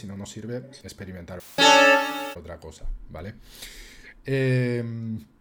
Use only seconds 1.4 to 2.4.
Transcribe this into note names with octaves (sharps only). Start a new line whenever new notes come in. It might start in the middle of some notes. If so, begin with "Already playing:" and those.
C#4 D4 A4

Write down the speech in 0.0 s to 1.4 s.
si no nos sirve, experimentar